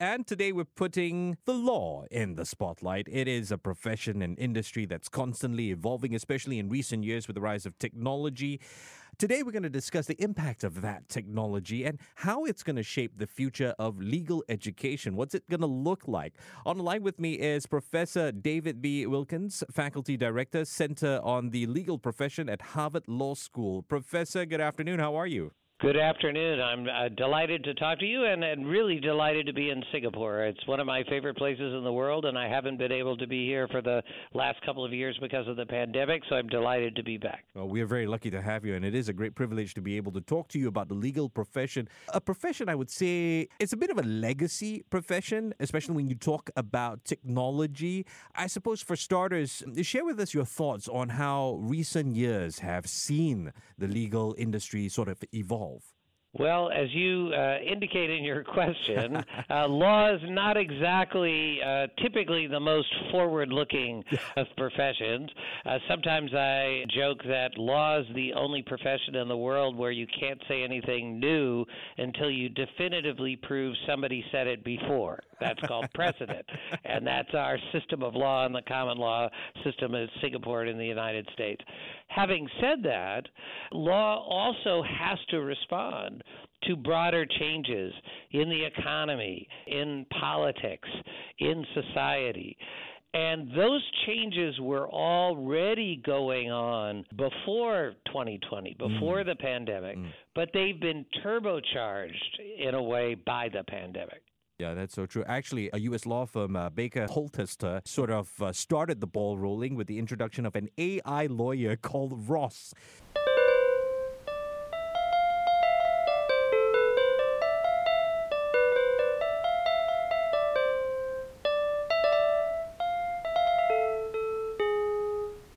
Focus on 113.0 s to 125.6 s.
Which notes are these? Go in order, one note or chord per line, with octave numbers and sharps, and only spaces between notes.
D5
C5
B4
C5
D5
E5
F5
F5
F5
F5
E5
F5
E5
D5
C5
A4
B4
C5
D5
E5
F5
E5
D5
B4
B4
C5
D5
E5
F5
E5
F5
E5
D5
C5
D5
E5
D5
E5
F5
E5
F5
F5
E5
A4
A4
G#4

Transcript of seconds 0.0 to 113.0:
And today we're putting the law in the spotlight. It is a profession and industry that's constantly evolving, especially in recent years with the rise of technology. Today, we're going to discuss the impact of that technology and how it's going to shape the future of legal education. What's it going to look like? On the line with me is Professor David B. Wilkins, Faculty Director, Center on the Legal Profession at Harvard Law School. Professor, good afternoon. How are you? Good afternoon. I'm uh, delighted to talk to you and, and really delighted to be in Singapore. It's one of my favorite places in the world, and I haven't been able to be here for the last couple of years because of the pandemic, so I'm delighted to be back. Well, we are very lucky to have you, and it is a great privilege to be able to talk to you about the legal profession. A profession, I would say, it's a bit of a legacy profession, especially when you talk about technology. I suppose, for starters, share with us your thoughts on how recent years have seen the legal industry sort of evolve evolve? Well, as you uh, indicate in your question, uh, law is not exactly uh, typically the most forward looking of professions. Uh, sometimes I joke that law is the only profession in the world where you can't say anything new until you definitively prove somebody said it before. That's called precedent. and that's our system of law and the common law system in Singapore and in the United States. Having said that, law also has to respond to broader changes in the economy, in politics, in society. And those changes were already going on before 2020, before mm. the pandemic, mm. but they've been turbocharged in a way by the pandemic. Yeah, that's so true. Actually, a U.S. law firm, uh, Baker Hostetler, sort of uh, started the ball rolling with the introduction of an AI lawyer called Ross.